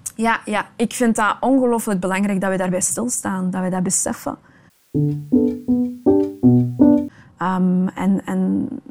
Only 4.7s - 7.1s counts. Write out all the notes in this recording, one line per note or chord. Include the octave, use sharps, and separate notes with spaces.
D3
B3 D4 A4
B3
D4 G4
B2
B3 D4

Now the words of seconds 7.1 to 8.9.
Um, en, en